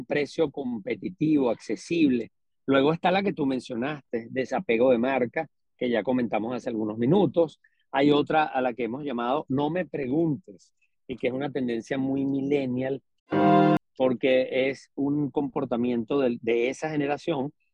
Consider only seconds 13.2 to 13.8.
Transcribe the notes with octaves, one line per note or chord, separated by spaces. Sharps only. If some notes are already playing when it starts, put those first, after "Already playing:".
D#3 G3 F4 C5 F5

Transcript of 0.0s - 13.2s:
un precio competitivo, accesible. Luego está la que tú mencionaste, desapego de marca, que ya comentamos hace algunos minutos. Hay otra a la que hemos llamado No me preguntes, y que es una tendencia muy millennial